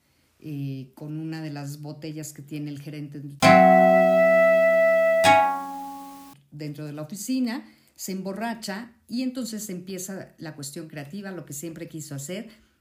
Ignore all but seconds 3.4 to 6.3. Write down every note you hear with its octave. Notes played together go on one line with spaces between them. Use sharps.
F#3 C4 E5
C#4 G#5 A#5